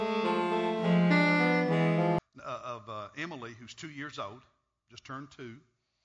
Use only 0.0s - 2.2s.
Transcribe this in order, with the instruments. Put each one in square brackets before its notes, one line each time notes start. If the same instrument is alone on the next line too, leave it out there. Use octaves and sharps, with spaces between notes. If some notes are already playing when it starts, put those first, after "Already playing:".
Already playing: [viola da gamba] G#3 [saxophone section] A3
[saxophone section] F3
A3
[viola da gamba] F3 [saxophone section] G#3
[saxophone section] D4
[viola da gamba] F3
[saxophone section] B3
[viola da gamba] E3 [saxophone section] G#3
[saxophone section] F3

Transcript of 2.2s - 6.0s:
uh, of uh, Emily, who's two years old, just turned two.